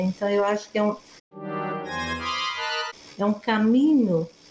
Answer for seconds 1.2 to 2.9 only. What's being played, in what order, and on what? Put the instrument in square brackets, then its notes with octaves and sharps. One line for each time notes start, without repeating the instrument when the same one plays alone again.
[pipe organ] D#3 F#3 G3 D4 G4
E2 E3 C5 G#5 G#6 A#6
B5 C6 D6 D#6 F6
A#4 D#5 A5 B5 F6 F#6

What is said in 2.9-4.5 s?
é um caminho